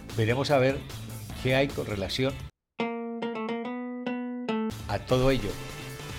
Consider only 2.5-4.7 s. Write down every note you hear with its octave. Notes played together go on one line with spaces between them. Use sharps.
A#3
A#3
A3
A#3
B3
B3
A3